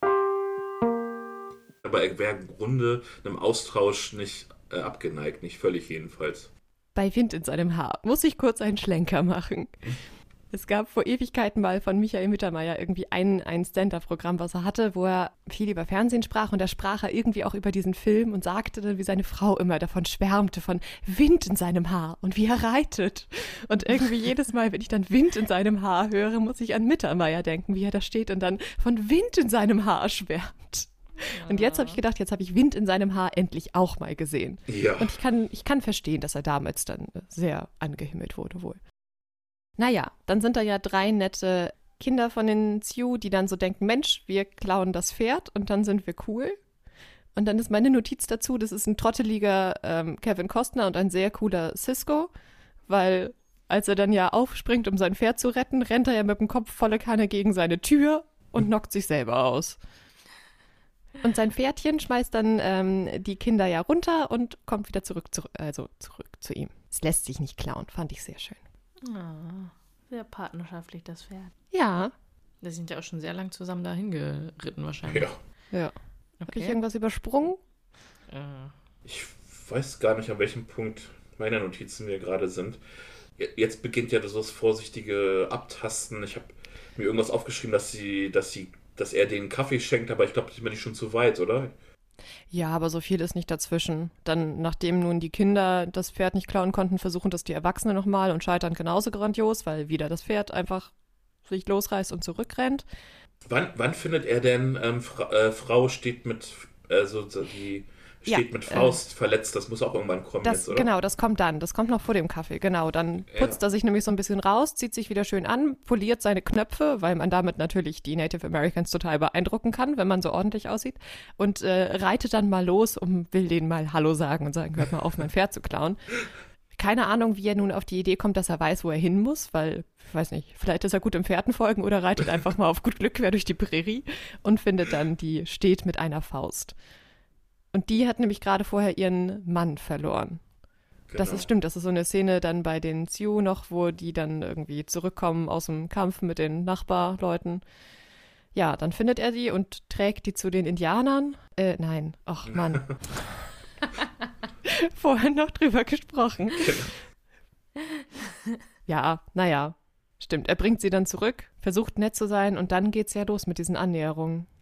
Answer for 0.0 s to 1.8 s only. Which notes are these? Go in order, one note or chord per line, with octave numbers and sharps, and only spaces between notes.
G4 F5 C6
A#3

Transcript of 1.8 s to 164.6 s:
aber er wäre im Grunde einem Austausch nicht äh, abgeneigt, nicht völlig jedenfalls. Bei Wind in seinem Haar muss ich kurz einen Schlenker machen. Es gab vor Ewigkeiten mal von Michael Mittermeier irgendwie ein, ein Stand-up-Programm, was er hatte, wo er viel über Fernsehen sprach und da sprach er irgendwie auch über diesen Film und sagte dann, wie seine Frau immer davon schwärmte, von Wind in seinem Haar und wie er reitet. Und irgendwie jedes Mal, wenn ich dann Wind in seinem Haar höre, muss ich an Mittermeier denken, wie er da steht und dann von Wind in seinem Haar schwärmt. Ja. Und jetzt habe ich gedacht, jetzt habe ich Wind in seinem Haar endlich auch mal gesehen. Ja. Und ich kann, ich kann verstehen, dass er damals dann sehr angehimmelt wurde wohl. Naja, dann sind da ja drei nette Kinder von den Sioux, die dann so denken, Mensch, wir klauen das Pferd und dann sind wir cool. Und dann ist meine Notiz dazu, das ist ein trotteliger ähm, Kevin Costner und ein sehr cooler Cisco, weil als er dann ja aufspringt, um sein Pferd zu retten, rennt er ja mit dem Kopf volle Kanne gegen seine Tür und knockt sich selber aus. Und sein Pferdchen schmeißt dann ähm, die Kinder ja runter und kommt wieder zurück, zu, also zurück zu ihm. Es lässt sich nicht klauen, fand ich sehr schön. Oh, sehr partnerschaftlich, das Pferd. Ja. Wir sind ja auch schon sehr lang zusammen dahin geritten, wahrscheinlich. Ja. Ja. Okay. Habe ich irgendwas übersprungen? Äh. Ich weiß gar nicht, an welchem Punkt meine Notizen wir gerade sind. Jetzt beginnt ja das vorsichtige Abtasten. Ich habe mir irgendwas aufgeschrieben, dass sie, dass sie, dass er den Kaffee schenkt, aber ich glaube, das bin ich schon zu weit, oder? Ja, aber so viel ist nicht dazwischen. Dann, nachdem nun die Kinder das Pferd nicht klauen konnten, versuchen das die Erwachsenen nochmal und scheitern genauso grandios, weil wieder das Pferd einfach sich losreißt und zurückrennt. Wann, wann findet er denn, ähm, Fra äh, Frau steht mit, also die steht ja, mit Faust äh, verletzt, das muss auch irgendwann kommen das, jetzt, oder? Genau, das kommt dann, das kommt noch vor dem Kaffee, genau. Dann putzt ja. er sich nämlich so ein bisschen raus, zieht sich wieder schön an, poliert seine Knöpfe, weil man damit natürlich die Native Americans total beeindrucken kann, wenn man so ordentlich aussieht und äh, reitet dann mal los und will denen mal Hallo sagen und sagen, hört mal auf, mein Pferd zu klauen. Keine Ahnung, wie er nun auf die Idee kommt, dass er weiß, wo er hin muss, weil, ich weiß nicht, vielleicht ist er gut im Pferdenfolgen oder reitet einfach mal auf gut Glück quer durch die Prärie und findet dann, die steht mit einer Faust. Und die hat nämlich gerade vorher ihren Mann verloren. Genau. Das ist stimmt, das ist so eine Szene dann bei den Sioux noch, wo die dann irgendwie zurückkommen aus dem Kampf mit den Nachbarleuten. Ja, dann findet er die und trägt die zu den Indianern. Äh, nein, ach Mann. Vorher noch drüber gesprochen. Genau. Ja, naja, stimmt. Er bringt sie dann zurück, versucht nett zu sein und dann geht's ja los mit diesen Annäherungen.